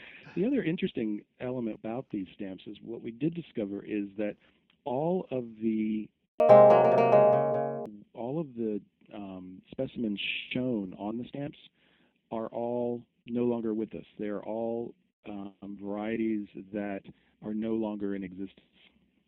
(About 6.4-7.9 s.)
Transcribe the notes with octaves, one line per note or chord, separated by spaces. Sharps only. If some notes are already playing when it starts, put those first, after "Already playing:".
Already playing: A#3 D#4
C3 G#3 C4
F#3 A#3
A#3
C3
A#3
C#3 G#3
C#3
C#3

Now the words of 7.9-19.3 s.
all of the um, specimens shown on the stamps are all no longer with us. They're all um, varieties that are no longer in existence.